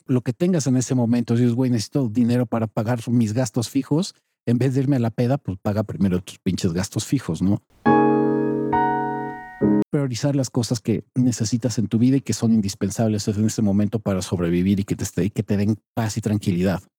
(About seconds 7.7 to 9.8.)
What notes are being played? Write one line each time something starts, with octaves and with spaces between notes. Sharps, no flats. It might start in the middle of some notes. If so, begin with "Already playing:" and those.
C#3 A#3 D#4 G#5 C#6
F#5 A#5
C#3 G#3 D#4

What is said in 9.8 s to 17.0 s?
Priorizar las cosas que necesitas en tu vida y que son indispensables en ese momento para sobrevivir y que te, que te den paz y tranquilidad